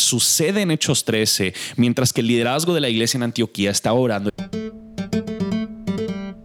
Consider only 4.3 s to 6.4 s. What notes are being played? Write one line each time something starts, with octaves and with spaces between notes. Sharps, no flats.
G3
A3
G3
A3
A3
G3
A3
G3
A3
G3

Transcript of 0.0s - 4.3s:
sucede en Hechos 13, mientras que el liderazgo de la iglesia en Antioquía está orando,